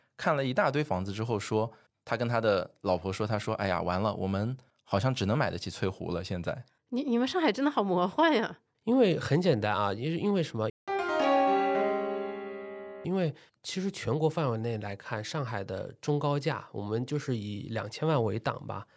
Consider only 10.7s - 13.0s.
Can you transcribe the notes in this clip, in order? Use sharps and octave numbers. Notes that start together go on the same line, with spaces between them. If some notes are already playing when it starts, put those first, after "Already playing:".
G4
F4
D#4
C#4 G4 C#5 G#5
G3
G#3